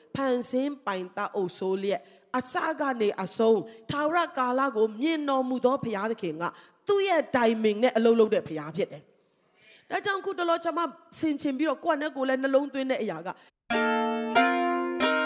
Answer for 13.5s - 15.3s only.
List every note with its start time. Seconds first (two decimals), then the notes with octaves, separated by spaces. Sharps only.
13.70 A#3 D#4 A4
14.35 C4 F4 A#4
15.00 C4 D#4 A#4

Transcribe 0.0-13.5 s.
ဖန်ဆင်းပိုင်တအုပ်ဆိုးလျက်အစကနေအဆုံးထာဝရကာလကိုမြင်တော်မူသောဘုရားသခင်က သူ့ရဲ့ timing နဲ့အလုပ်လုပ်တဲ့ဘုရားဖြစ်တယ် ဒါကြောင့်ခုတလောကျွန်မဆင်ခြင်ပြီးတော့ကိုယ့်နဲ့ကိုယ်လည်းနှလုံးသွင်းတဲ့အရာက